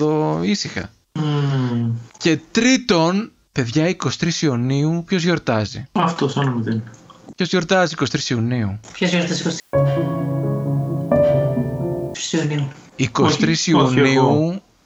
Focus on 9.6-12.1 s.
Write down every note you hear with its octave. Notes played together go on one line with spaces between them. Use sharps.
C#3 C#5
E3
C#4
G#3
C#3
E3
D2 D5
C3
D2
F3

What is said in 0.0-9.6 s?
δω ήσυχα. Μμμ. Και τρίτον, παιδιά, 23 Ιουνίου, ποιος γιορτάζει; Αυτό σαν μηδέν. Ποιος γιορτάζει 23 Ιουνίου; Ποιος γιορτάζει